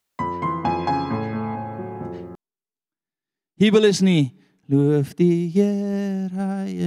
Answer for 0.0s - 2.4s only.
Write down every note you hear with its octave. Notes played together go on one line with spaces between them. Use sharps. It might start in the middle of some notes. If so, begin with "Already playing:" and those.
F2 B5
E3 C6
F2 G#5
C#3 G#5
A2
A3
A2
F#3
F2